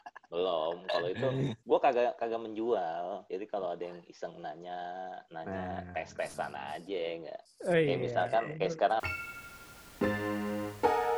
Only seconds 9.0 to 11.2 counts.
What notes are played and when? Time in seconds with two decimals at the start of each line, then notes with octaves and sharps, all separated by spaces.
9.03 F6 C#7 E7
10.01 G#2 C5 A6
10.83 A4 A#4 D#5 F#5 G#5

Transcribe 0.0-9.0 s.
Belum kalau itu gua kagak kagak menjual jadi kalau ada yang iseng nanya nanya Nah. tes tesan aja ya enggak Oh, kayak iya. misalkan kayak sekarang